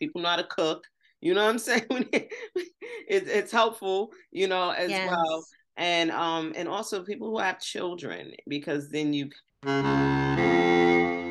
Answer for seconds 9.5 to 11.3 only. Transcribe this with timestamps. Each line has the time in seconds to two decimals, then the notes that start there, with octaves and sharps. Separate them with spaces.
9.65 C#3
9.82 C#2
10.36 F2